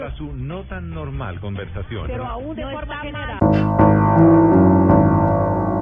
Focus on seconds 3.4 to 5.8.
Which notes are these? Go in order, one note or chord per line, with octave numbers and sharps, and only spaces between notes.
G#1
G#1
E3
F#2
G#1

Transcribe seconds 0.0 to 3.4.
para su no tan normal conversación. Pero aún de no forma general.